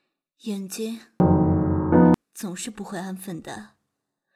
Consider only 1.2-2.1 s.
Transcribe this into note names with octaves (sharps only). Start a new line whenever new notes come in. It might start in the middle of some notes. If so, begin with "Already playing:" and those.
Already playing: F#1 F2 D#3 F#3
F3 B3 D#4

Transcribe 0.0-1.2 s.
眼睛。”